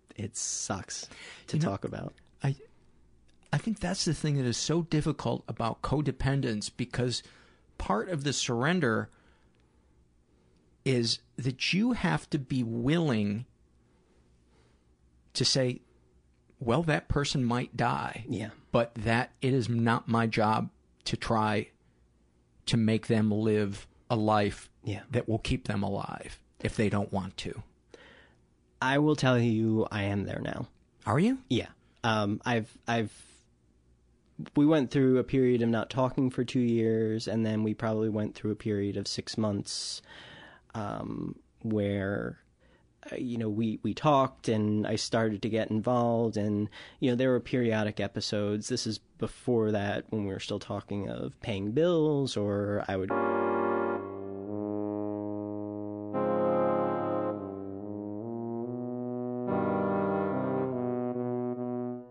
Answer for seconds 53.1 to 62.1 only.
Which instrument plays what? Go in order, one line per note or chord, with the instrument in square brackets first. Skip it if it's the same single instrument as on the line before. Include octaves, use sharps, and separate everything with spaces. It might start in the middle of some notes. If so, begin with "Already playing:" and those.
Already playing: [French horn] G2 [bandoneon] G3 A#3 C#4 F4
[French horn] G#2
[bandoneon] C#3 F3 G#3 C4
[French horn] G#2
G2
G#2
A#2
B2
[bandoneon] G2 D#3 G3
[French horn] C3
B2
B2
B2